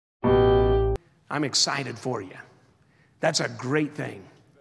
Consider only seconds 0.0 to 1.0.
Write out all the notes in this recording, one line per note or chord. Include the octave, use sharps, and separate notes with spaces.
A1 B2 G4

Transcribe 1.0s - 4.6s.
I'm excited for you. That's a great thing.